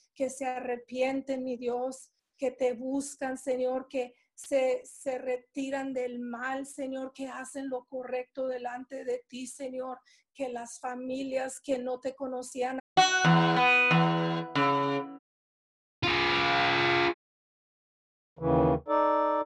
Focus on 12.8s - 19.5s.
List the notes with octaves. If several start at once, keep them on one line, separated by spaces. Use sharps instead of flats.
F#4
E2
B3
E2
C#3
F4 G#4
D#2 C#3 E3
D#4 A4 D5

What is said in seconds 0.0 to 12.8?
que se arrepienten, mi Dios, que te buscan, Señor, que se, se, retiran del mal, Señor, que hacen lo correcto delante de ti, Señor, que las familias que no te conocían